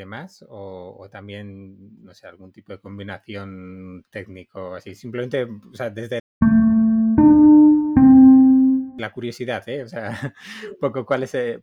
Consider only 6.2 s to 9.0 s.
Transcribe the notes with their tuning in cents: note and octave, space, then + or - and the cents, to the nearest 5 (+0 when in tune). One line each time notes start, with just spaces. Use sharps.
A3 +20
D4 +45
C4 +5